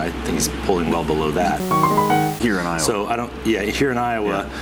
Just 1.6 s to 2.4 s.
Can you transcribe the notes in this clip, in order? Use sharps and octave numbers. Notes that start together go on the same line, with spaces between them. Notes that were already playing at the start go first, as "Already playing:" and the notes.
Already playing: F#3
D#3 C#6
C6
G#3
B5
D#3 F#5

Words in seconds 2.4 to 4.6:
Here in Iowa. So I don't. Yeah, here in Iowa.